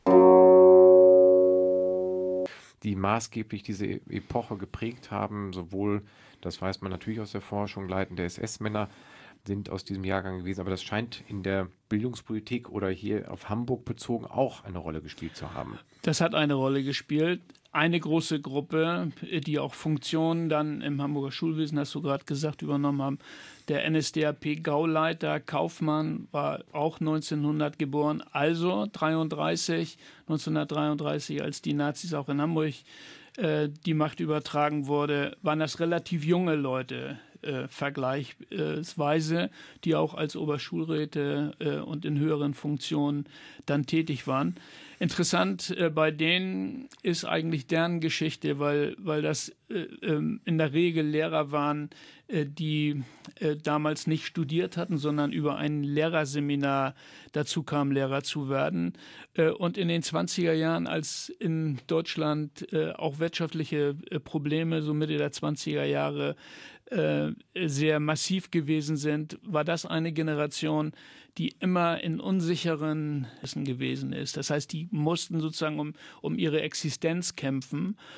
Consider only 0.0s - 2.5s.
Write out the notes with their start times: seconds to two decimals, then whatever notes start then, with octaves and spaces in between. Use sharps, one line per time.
0.06 F#2 F#3